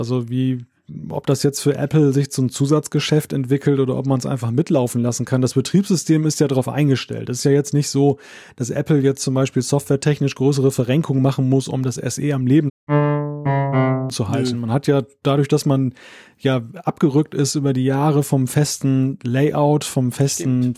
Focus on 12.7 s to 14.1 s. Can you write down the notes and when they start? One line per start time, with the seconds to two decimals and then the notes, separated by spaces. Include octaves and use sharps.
12.89 D3
13.46 C#3
13.73 C3